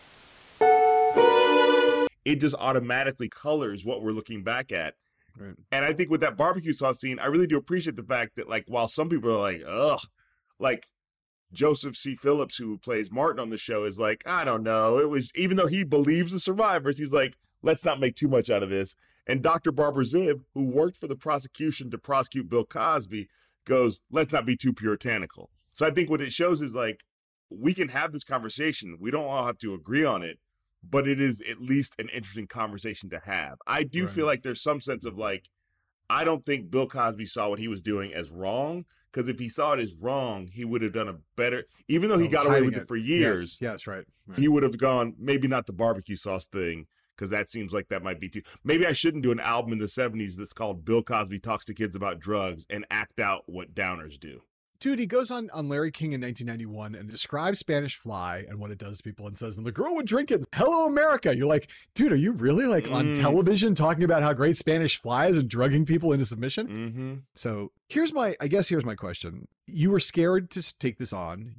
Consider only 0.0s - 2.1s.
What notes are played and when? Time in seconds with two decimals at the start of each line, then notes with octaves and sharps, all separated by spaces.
0.61 A4 F#5
1.17 D4 F#4 A#4 B4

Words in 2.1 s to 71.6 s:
it just automatically colors what we're looking back at. Right. And I think with that barbecue sauce scene, I really do appreciate the fact that like, while some people are like, ugh, like Joseph C. Phillips, who plays Martin on the show, is like, I don't know. It was, even though he believes the survivors, he's like, let's not make too much out of this. And Dr. Barbara Ziv, who worked for the prosecution to prosecute Bill Cosby, goes, let's not be too puritanical. So I think what it shows is like, we can have this conversation. We don't all have to agree on it, but it is at least an interesting conversation to have. I do feel like there's some sense of like, I don't think Bill Cosby saw what he was doing as wrong because if he saw it as wrong, he would have done a better. Even though he Oh, got away with it, it. for Yes, years, yes, right, right. he would have gone maybe not the barbecue sauce thing because that seems like that might be too. Maybe I shouldn't do an album in the '70s that's called "Bill Cosby Talks to Kids About Drugs" and act out what downers do. Dude, he goes on on Larry King in 1991 and describes Spanish Fly and what it does to people and says, and the girl would drink it. Hello, America. You're like, dude, are you really like on Mm. television talking about how great Spanish Fly is and drugging people into submission? Mm-hmm. So here's my, I guess here's my question. You were scared to take this on.